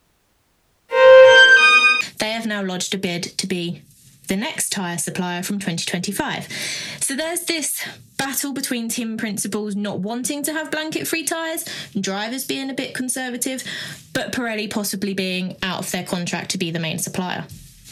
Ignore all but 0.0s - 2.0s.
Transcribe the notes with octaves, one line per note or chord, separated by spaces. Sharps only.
A#4 C5
G6
D#6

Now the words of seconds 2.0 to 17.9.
they have now lodged a bid to be the next tyre supplier from 2025. So there's this battle between team principals not wanting to have blanket free tyres, drivers being a bit conservative, but Pirelli possibly being out of their contract to be the main supplier.